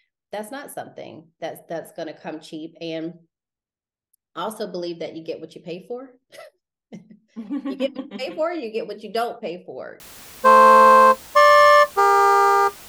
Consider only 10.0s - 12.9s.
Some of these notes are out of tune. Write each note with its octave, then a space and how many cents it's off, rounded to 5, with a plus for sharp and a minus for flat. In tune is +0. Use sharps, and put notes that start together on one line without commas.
A3 +10 C5 +0
D5 +0 C6 +45
G4 +35 A#4 +0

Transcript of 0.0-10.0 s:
that's not something that's that's going to come cheap and I also believe that you get what you pay for. you get what you pay for, you get what you don't pay for.